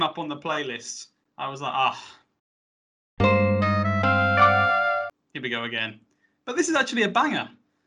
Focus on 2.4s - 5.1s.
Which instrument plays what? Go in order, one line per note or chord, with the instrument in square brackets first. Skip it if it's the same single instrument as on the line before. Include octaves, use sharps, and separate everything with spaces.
[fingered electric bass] G2 G#3 [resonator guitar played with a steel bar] A#3 C5
[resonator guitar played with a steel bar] G#2 [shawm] D#5
[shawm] E5
[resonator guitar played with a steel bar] C4 [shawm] F5
[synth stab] D5 F#5 D6